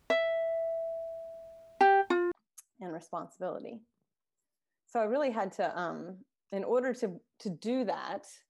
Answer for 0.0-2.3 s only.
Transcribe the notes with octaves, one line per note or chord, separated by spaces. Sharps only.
E5
G4
F4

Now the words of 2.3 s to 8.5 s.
and responsibility. So I really had to, um, in order to, to do that,